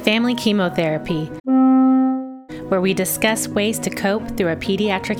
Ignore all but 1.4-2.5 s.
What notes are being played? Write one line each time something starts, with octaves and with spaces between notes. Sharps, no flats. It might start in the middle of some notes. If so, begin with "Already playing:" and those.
C4